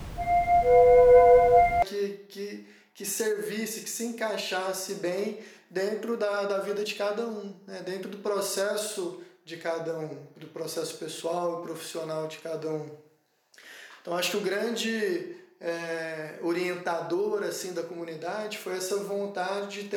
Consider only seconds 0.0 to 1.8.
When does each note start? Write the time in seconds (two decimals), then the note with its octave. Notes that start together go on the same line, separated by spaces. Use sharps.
0.18 F5
0.62 B4
1.06 F5
1.50 F5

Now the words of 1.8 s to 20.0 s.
que, que, que servisse, que se encaixasse bem dentro da, da vida de cada um, né? dentro do processo de cada um, do processo pessoal e profissional de cada um. Então, acho que o grande é, orientador assim da comunidade foi essa vontade de ter